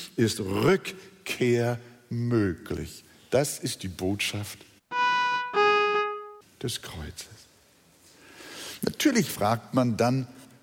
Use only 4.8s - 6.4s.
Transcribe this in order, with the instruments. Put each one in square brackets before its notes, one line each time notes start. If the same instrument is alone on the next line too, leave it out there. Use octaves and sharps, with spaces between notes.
[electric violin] B4
G#4